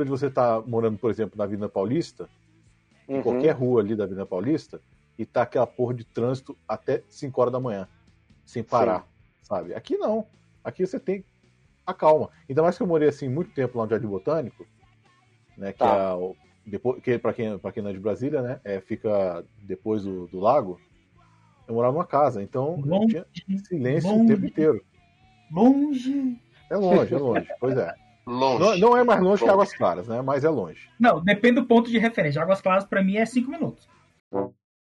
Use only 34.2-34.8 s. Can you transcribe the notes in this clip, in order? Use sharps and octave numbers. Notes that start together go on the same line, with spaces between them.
G2 B2